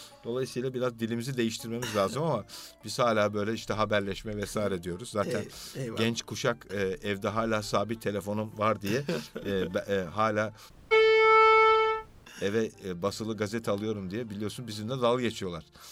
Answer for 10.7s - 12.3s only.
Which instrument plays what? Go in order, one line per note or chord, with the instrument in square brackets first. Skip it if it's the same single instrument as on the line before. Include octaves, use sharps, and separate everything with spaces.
[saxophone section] A4